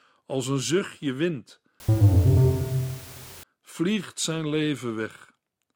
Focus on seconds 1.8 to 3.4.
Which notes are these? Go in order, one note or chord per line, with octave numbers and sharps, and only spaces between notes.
A2
G2
F2
C3
C3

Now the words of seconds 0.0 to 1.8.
als een zuchtje wind,